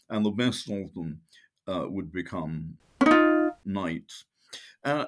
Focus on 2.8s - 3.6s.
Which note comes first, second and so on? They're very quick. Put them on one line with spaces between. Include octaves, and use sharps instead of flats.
C#4 D#4 F4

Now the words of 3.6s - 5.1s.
knights. Uh,